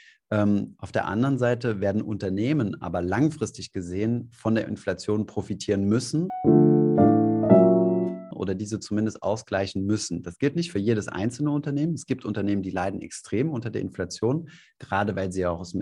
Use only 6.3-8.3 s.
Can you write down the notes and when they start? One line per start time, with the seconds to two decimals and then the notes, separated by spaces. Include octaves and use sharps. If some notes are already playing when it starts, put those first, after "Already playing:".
Already playing: F#5
6.44 D3 F3 A3
6.98 A2 E3 A3 D4 F5
7.43 D#5
7.50 A#2 F#3 A#3 C#4 E5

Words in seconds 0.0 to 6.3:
Ähm, auf der anderen Seite werden Unternehmen aber langfristig gesehen von der Inflation profitieren müssen